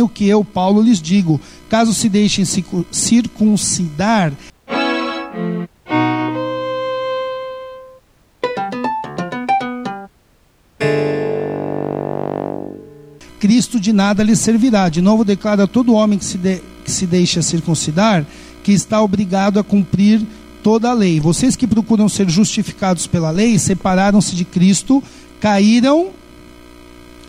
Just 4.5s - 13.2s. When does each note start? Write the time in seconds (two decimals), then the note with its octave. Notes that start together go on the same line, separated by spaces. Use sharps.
4.69 B3 C#4 E4 C#6 E6
5.31 F3 A3
5.88 B2 D#4 F#4
6.31 C5
8.44 B4
8.57 G3
8.72 B3
8.84 A5
9.04 D2
9.18 F3
9.32 B3
9.49 G5
9.61 B3
9.85 G3
10.81 G1 D3 G#3 A3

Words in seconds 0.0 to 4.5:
o que eu, Paulo, lhes digo: caso se deixem circuncidar,